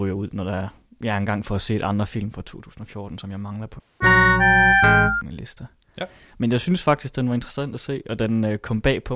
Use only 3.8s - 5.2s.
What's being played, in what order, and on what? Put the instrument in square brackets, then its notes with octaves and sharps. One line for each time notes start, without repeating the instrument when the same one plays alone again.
[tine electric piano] A#1 F#3 A#5 [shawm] F#4 [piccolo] A#6
[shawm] G5 [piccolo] A6
[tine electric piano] A1 G#3 [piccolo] F6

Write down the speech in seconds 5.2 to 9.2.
min liste. Ja. Men jeg synes faktisk, den var interessant at se, og den øh, kom bag på